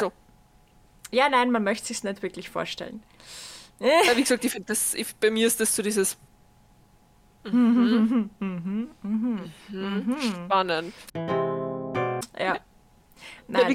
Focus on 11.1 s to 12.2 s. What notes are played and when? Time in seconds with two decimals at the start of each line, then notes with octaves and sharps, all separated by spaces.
11.15 E3
11.28 C3 G#3 C4
11.95 B2 C5 D5 F5